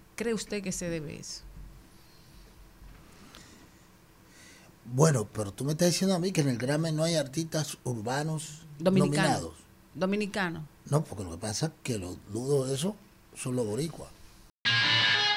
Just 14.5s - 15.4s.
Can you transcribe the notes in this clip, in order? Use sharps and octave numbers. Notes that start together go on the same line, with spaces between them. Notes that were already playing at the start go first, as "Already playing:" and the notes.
A#2 A#3
A2 D4
A#3 B3
G#4